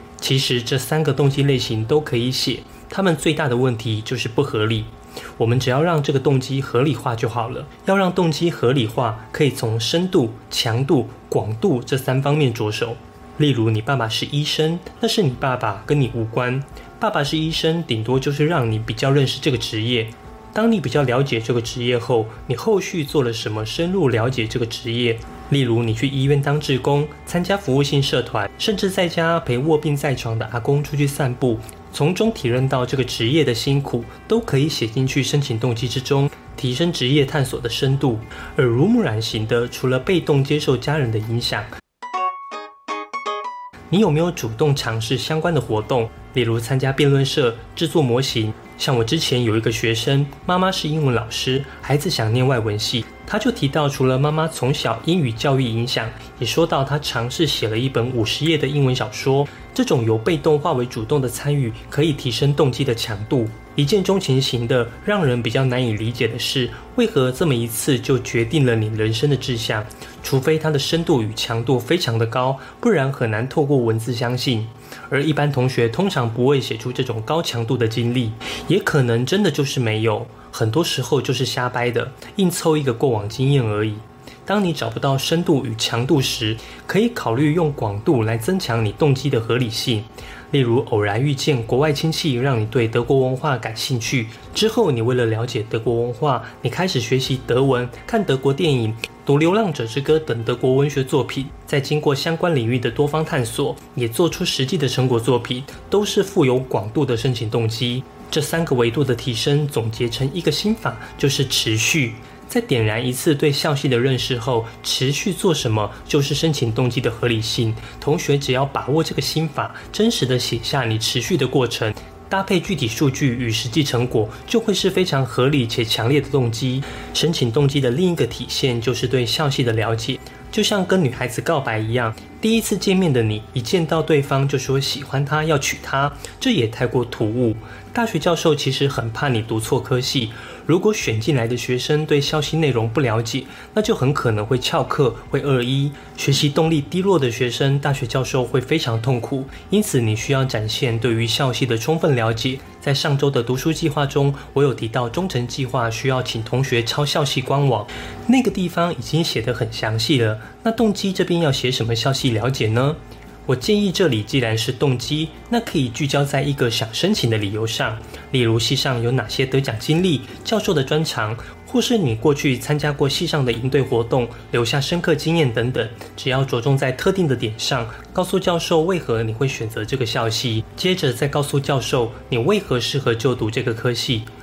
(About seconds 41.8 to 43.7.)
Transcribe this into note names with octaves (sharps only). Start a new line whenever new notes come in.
B5
F#4 C#5 C#6
D#4 G#4 D#5
D#4 G#4 D#5 C#6
C#6
G#4 D#5 C#6
B5